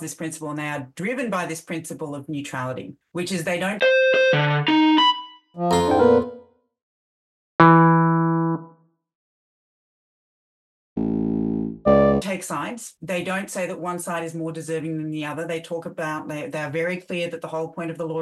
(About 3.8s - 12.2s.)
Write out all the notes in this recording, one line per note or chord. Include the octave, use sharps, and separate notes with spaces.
C5
C5
D3
D#4
B5
F3
F2 F4 A#5 C6
G#2 D4 E4 G5
A#2 A#3 B3 A#4 B4
E3
A1
C#2 D5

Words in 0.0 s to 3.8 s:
this principle and they are driven by this principle of neutrality, which is they don't